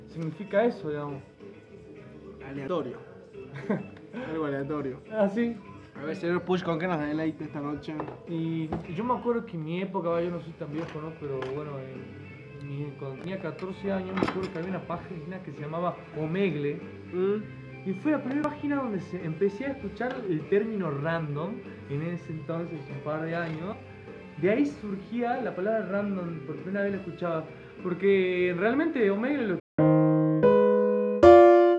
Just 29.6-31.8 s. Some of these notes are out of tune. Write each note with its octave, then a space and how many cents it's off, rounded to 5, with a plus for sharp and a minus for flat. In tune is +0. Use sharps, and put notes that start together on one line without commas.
D#3 +10 C5 +0
G#3 +0 B4 +0
F4 +0 D5 -15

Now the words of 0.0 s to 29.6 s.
significa eso, digamos. Aleatorio. Algo aleatorio. Así. A ver, señor Push, ¿con qué nos deleite esta noche? Y yo me acuerdo que en mi época, va, yo no soy tan viejo, ¿no? Pero bueno, en mi- cuando tenía 14 años me acuerdo que había una página que se llamaba Omegle. ¿Mm? Y fue la primera página donde se- empecé a escuchar el término random, en ese entonces, un par de años. De ahí surgía la palabra random, por primera vez la escuchaba. Porque realmente Omegle, lo